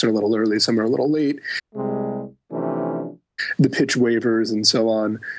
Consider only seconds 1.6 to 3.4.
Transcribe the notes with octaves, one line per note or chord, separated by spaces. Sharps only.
C2 C3 G3 G#3
C3 E3 F3 A3 C#4 D4